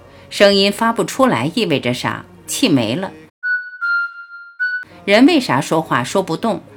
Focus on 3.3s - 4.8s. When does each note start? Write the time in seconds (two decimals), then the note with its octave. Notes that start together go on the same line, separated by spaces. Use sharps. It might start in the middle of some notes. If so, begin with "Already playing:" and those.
3.43 F#6
3.82 F6
4.60 F#6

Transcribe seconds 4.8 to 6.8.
人为啥说话说不动？